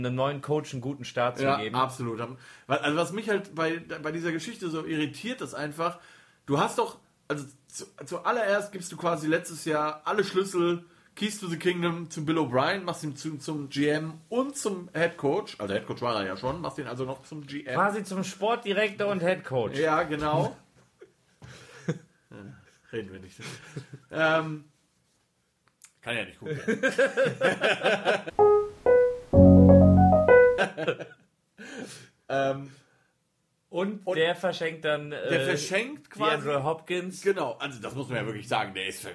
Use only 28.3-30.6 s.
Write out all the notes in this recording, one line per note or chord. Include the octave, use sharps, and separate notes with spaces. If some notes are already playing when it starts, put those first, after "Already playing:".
G#4
B4
F#1 F#2 F#3 C#4 C#5
D#5
B4
C#5
D#5
F#5
D#5
B4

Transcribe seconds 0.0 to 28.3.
einem neuen Coach einen guten Start zu ja, geben. Absolut. Also was mich halt bei, bei dieser Geschichte so irritiert, ist einfach, du hast doch, also zu, zuallererst gibst du quasi letztes Jahr alle Schlüssel Keys to the Kingdom zu Bill O'Brien, machst ihn zu, zum GM und zum Head Coach. Also Head Coach war er ja schon, machst ihn also noch zum GM. Quasi zum Sportdirektor und Head Coach. Ja, genau. Reden wir nicht. ähm, kann ja nicht gucken.